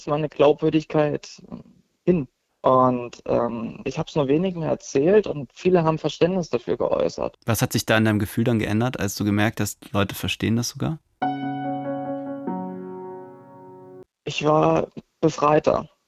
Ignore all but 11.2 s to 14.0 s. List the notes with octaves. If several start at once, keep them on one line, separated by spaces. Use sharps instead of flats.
C#3 F#5
C#3
C#4
C#4
C#4
C#4
F#3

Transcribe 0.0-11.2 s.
meine Glaubwürdigkeit hin. Und ähm, ich habe es nur wenigen erzählt und viele haben Verständnis dafür geäußert. Was hat sich da in deinem Gefühl dann geändert, als du gemerkt hast, Leute verstehen das sogar?